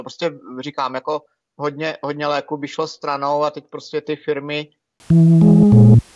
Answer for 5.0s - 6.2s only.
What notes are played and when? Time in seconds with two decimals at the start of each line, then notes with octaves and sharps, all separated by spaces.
5.10 E3
5.41 G#3
5.72 A#2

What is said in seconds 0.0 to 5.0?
No prostě říkám, jako hodně, hodně léků by šlo stranou a teď prostě ty firmy